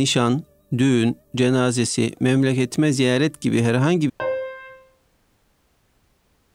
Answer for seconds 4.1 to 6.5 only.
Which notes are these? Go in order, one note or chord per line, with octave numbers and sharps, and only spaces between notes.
C5